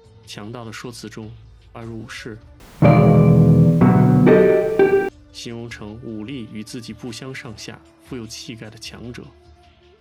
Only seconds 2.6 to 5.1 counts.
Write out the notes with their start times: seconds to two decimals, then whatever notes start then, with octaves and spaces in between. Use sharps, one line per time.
2.82 E2 B2 D#3 G#3 D5 F5
3.81 D2 B2 F#3
4.26 F#4 G4 A4 D#5
4.79 G4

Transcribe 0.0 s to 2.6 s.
强盗的说辞中，把武士